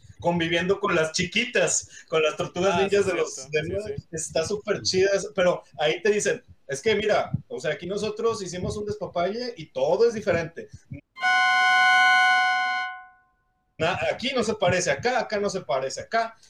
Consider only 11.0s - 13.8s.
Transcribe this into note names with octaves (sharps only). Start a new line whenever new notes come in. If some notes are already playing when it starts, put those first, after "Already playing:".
F#5 C6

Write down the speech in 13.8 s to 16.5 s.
aquí no se parece acá, acá no se parece acá.